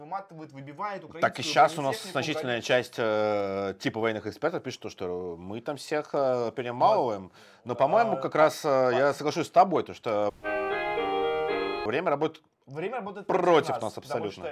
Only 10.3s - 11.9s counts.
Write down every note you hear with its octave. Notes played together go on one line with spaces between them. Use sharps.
G#2 D#4 G4
D#3 F4 G#4
G2 G4 A#4
D#3
G2 F4 G#4